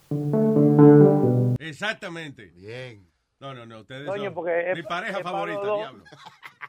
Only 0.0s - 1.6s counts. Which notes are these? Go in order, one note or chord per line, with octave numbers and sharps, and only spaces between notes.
D3
A3
D3
D3
G3
B2